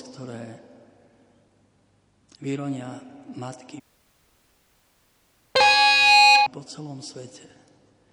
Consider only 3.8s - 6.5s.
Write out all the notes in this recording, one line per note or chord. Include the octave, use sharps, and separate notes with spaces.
C5 G#5